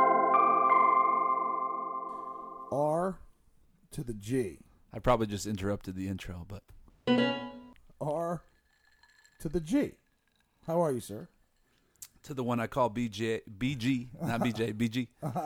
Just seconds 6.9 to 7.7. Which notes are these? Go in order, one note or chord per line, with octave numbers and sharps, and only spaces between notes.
B3
C#4